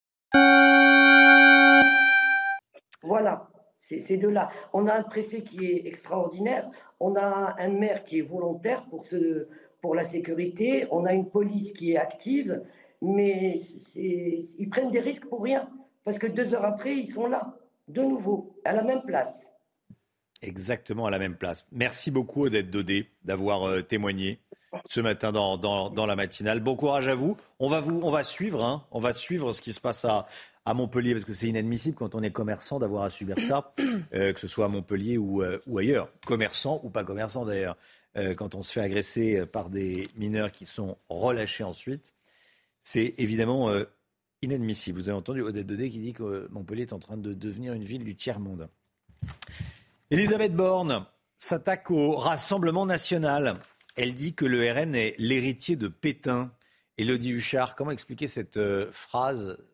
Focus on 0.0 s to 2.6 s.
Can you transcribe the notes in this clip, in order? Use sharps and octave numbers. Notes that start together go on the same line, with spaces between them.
C#4 F#5 G5